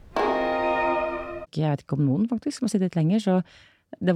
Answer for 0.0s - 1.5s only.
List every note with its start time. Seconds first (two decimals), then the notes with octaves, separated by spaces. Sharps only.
0.16 C4 E4 F4 G#4 A#4 D#5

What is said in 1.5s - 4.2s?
ikke, jeg vet ikke om noen faktisk som har sittet lenger, så det